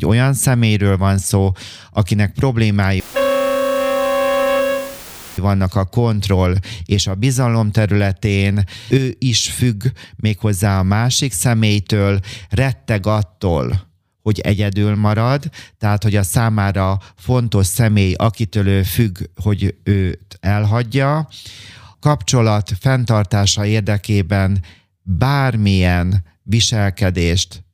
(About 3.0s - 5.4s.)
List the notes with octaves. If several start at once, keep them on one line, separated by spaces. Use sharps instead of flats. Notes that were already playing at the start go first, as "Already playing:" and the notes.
C4 C#5